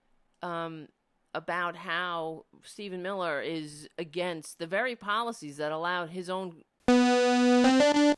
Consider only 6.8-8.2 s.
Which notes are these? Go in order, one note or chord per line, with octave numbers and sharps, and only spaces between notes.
B3
C4
D4
D4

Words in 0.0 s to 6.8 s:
um about how Stephen Miller is against the very policies that allowed his own